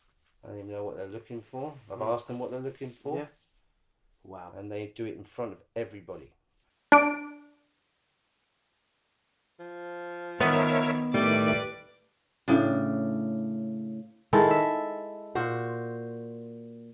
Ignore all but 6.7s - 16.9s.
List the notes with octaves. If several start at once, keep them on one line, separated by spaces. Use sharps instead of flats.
D4 D7
F3
D#3 B3 A#4 C#5 E5
A2 D#3 G3 A3 B4 D5
A2 C#3 D4
D#3 G#3 E4 A4
E5
A#2 F#4 C5